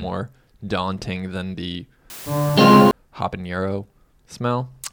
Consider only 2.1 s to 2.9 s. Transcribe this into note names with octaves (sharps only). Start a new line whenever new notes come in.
D3
C#3 G#3 C4 F4